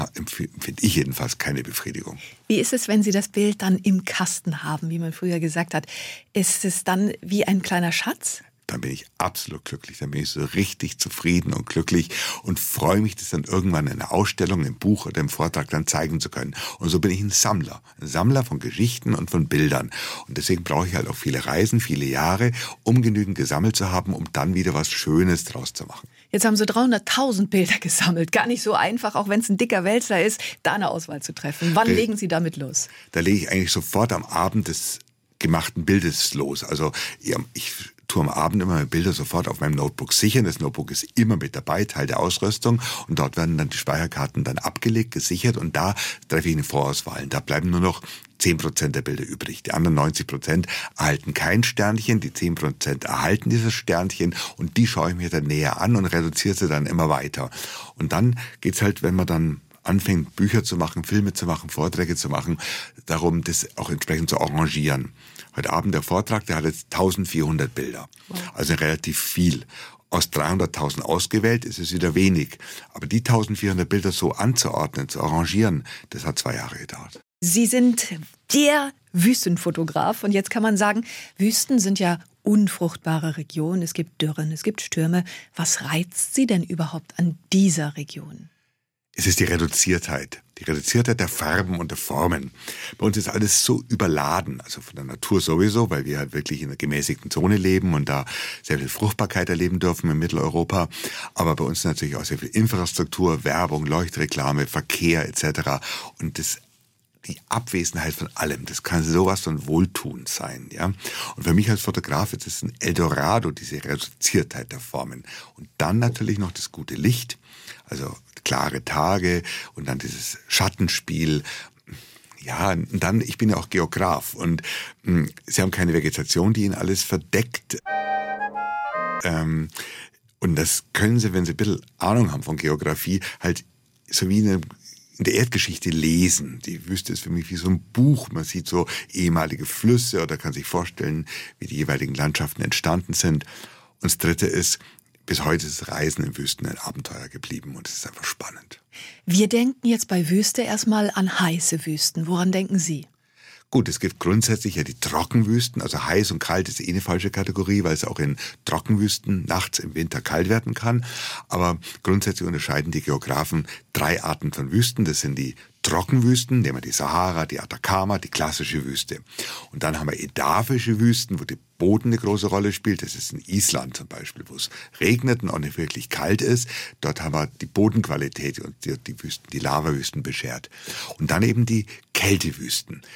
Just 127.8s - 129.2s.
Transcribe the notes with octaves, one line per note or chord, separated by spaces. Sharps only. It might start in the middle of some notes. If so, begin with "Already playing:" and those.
D#2 D3 G#3 D#5 G5
G#5
F5 G#5
D5
D#2 D3 F3 B3 C5 D#5